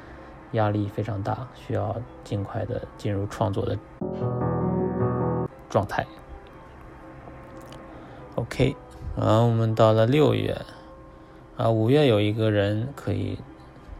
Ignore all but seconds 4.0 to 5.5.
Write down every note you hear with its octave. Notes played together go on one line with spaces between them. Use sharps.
E1
B2
E2
F#3
E1
B2
E2